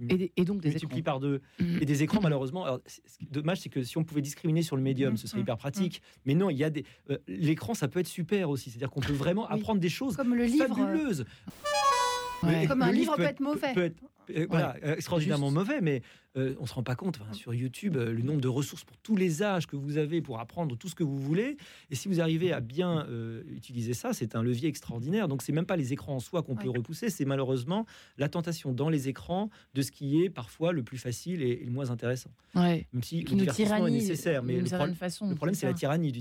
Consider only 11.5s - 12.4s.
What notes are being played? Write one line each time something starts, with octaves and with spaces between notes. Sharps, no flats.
D5
G#5
C#5
B4